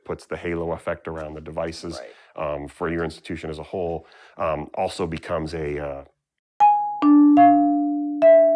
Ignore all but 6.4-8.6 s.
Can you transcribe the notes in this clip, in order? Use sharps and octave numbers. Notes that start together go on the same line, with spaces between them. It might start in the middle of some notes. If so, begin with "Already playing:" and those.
G#5
D4
F5
E5